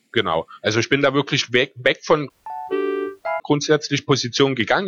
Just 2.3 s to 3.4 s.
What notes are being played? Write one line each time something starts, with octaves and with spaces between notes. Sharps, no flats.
F#5 A5
D4 F#4 G4 A4
E5 F5 G#5 B5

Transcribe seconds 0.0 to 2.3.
genau. Also ich bin da wirklich weg, weg von